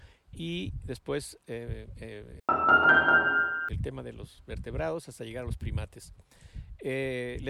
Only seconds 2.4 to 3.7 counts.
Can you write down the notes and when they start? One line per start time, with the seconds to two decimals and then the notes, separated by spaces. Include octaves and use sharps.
2.49 E6
2.69 F6
2.83 F6
2.89 G6
3.08 F6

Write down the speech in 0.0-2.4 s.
y después eh, eh,